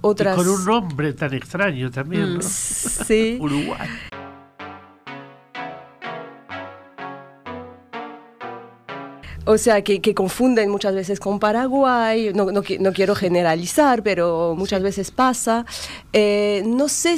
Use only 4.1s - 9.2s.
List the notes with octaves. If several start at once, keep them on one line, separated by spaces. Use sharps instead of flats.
F#2 C#3 G3
F#2 D3 G3
C#3 F#3 B3
E2 C#3 F#3 B3 E4
C#3 E3 A#3 C#4 F#4
G2 F#3 C#4 E4
C#3 F#3 C#4
F#2 E3 B3
D3 F#3 A#3
A#2 G3 B3
C#3 E3 G3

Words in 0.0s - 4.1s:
otras... con un nombre tan extraño también, ¿no? Mm, sí. Uruguay.